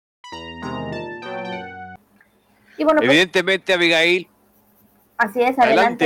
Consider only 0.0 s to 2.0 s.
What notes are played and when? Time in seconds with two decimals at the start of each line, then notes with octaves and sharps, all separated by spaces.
0.24 B5
0.32 E2 A#5
0.62 C3 D#3 G#3 A#5
0.92 A#2 A5
1.22 F#3 B3 G5
1.45 G5
1.51 F#2 F#5